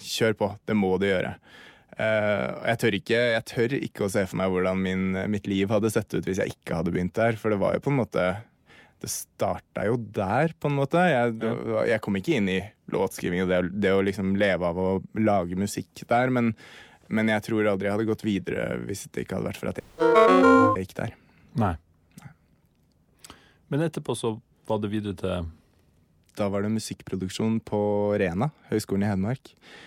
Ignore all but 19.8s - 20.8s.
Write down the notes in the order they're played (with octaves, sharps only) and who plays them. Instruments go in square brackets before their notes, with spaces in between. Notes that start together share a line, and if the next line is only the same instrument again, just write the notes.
[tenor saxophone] E3 [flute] E4 [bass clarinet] A#4
[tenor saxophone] A3 [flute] C#6
[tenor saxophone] F#3 [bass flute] C4
[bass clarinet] F2 [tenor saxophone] A#4 [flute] C6
[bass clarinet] G#2